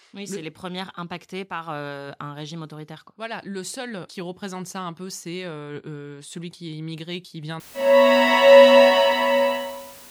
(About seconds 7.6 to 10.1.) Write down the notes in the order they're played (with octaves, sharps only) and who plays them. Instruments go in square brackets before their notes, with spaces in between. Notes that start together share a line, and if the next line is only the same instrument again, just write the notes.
[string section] B3 C#5 E5 A#5 B5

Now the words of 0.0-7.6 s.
Oui, c'est les premières impactées par un régime autoritaire, quoi. Voilà, le seul qui représente ça un peu, c'est celui qui est immigré, qui vient